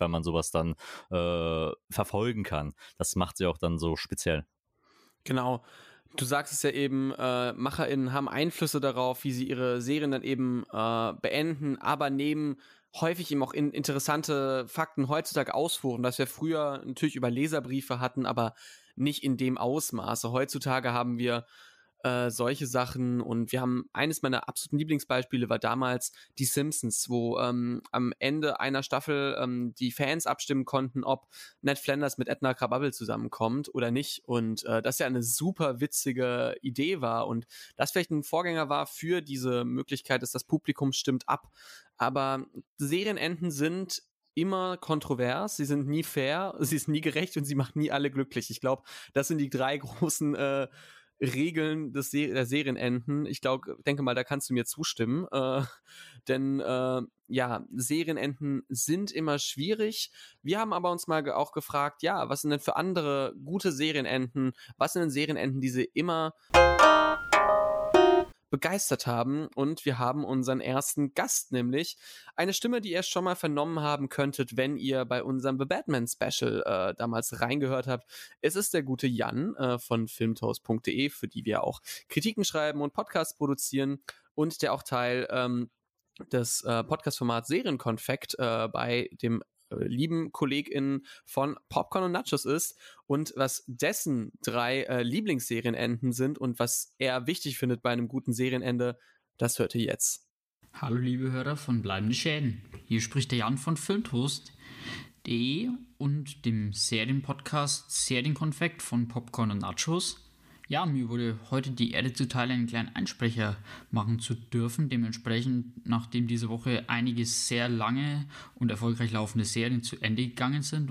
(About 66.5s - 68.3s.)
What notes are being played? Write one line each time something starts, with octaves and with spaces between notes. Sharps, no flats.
C#2 F4 G#4 C5
G3 A3 D#4 F6
C#3 G3 G#3
D#5
D#4 F4 F#4 F5